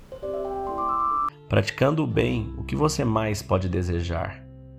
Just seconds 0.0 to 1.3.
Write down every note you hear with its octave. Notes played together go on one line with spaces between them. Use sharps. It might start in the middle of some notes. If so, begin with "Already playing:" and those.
C5
C4 G4 D5
E5
G5
A3 E4 A4 C6
D6
E6
D6
D4 A4